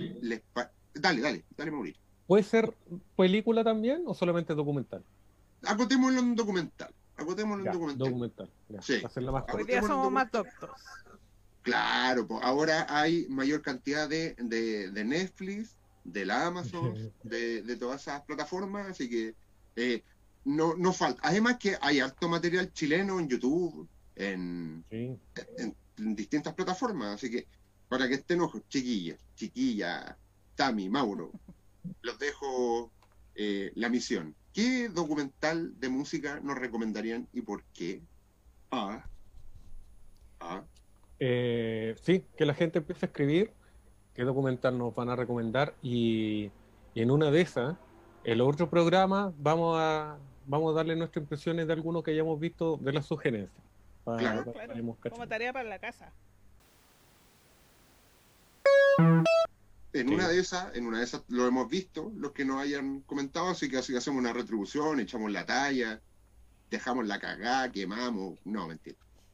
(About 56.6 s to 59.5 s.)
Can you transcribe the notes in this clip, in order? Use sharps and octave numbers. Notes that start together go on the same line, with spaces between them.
C#5
E3
E5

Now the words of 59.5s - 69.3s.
En una de esas, en una de esas lo hemos visto, los que nos hayan comentado, así que así hacemos una retribución, echamos la talla, dejamos la cagada, quemamos, no, mentira.